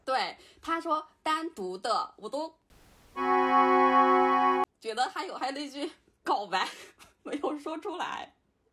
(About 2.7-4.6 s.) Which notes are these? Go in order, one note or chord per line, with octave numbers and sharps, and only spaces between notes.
C4 F#4 G#5 B5 C#6